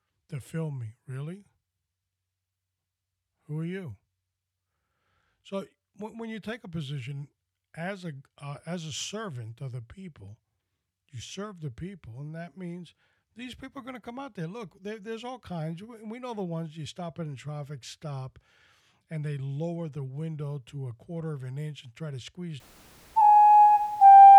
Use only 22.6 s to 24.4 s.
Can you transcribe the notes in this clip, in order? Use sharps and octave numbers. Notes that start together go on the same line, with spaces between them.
A5
G#5
G5